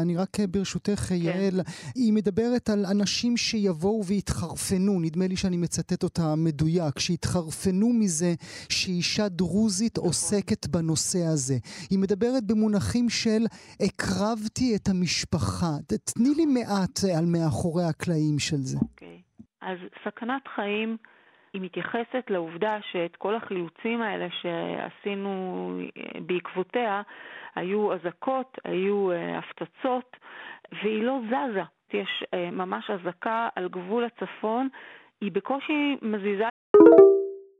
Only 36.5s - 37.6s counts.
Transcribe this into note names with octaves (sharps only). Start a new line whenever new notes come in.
G#4
E4
A#4
E5
G4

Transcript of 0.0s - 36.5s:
אני רק אה, ברשותך, כן. יעל, היא מדברת על אנשים שיבואו ויתחרפנו, נדמה לי שאני מצטט אותה מדויק, שיתחרפנו מזה שאישה דרוזית נכון. עוסקת בנושא הזה. היא מדברת במונחים של הקרבתי את המשפחה. תני לי מעט על מאחורי הקלעים של זה. אוקיי. אז סכנת חיים... היא מתייחסת לעובדה שאת כל החילוצים האלה שעשינו אה, בעקבותיה, היו אזעקות, היו אה, הפצצות, והיא לא זזה. יש אה, ממש אזעקה על גבול הצפון. היא בקושי מזיזה